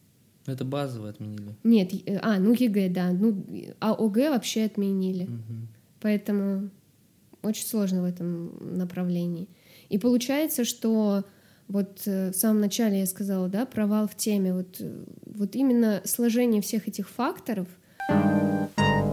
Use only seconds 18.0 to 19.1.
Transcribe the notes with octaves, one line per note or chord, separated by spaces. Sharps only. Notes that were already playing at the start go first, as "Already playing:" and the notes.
Already playing: G5
G2 D#3 G#3 D4
G#1 G2 D3 G#3 A#5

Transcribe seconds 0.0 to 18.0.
Это базово отменили. Нет, а, ну ЕГЭ, да, ну, а ОГЭ вообще отменили. Мгм. Поэтому очень сложно в этом направлении. И получается, что вот э, в самом начале я сказала, да, провал в теме, вот, э, вот именно сложение всех этих факторов